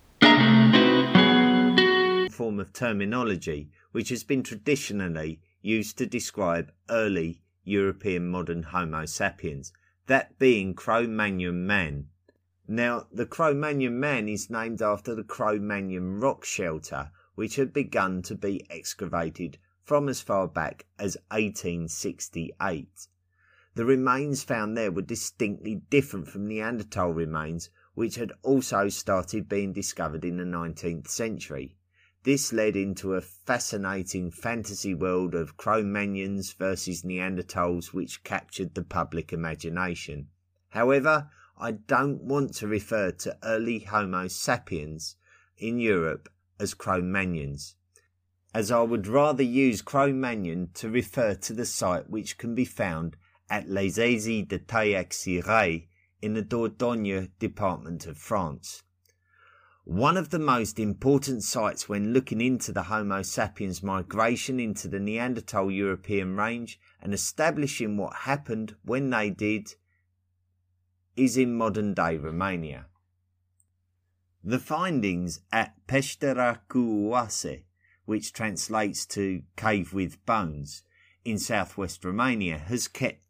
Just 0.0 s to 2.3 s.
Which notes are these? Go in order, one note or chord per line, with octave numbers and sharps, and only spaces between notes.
A#3 D4 G#4 D#5 E5 A#5
C3 A3
C4 D#4 E4 F#4 B4
F#3 B3 G#4
F#4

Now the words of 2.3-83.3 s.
form of terminology which has been traditionally used to describe early European modern Homo sapiens, that being Cro-Magnon man. Now, the Cro-Magnon man is named after the Cro-Magnon rock shelter, which had begun to be excavated from as far back as 1868. The remains found there were distinctly different from Neanderthal remains, which had also started being discovered in the 19th century. This led into a fascinating fantasy world of Cro-Magnons versus Neanderthals which captured the public imagination. However, I don't want to refer to early Homo sapiens in Europe as Cro-Magnons, as I would rather use Cro-Magnon to refer to the site which can be found at Les Eyzies-de-Tayac-Sireuil in the Dordogne department of France. One of the most important sites when looking into the Homo sapiens migration into the Neanderthal European range and establishing what happened when they did is in modern day Romania. The findings at Peștera which translates to cave with bones, in southwest Romania has kept